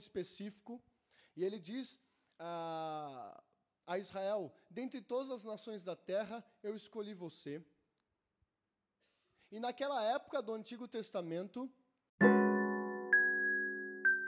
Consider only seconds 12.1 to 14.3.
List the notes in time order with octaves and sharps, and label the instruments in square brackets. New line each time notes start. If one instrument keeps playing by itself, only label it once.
[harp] G#3 C#4 F#4 B4 [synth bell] A6
[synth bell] G#6
G6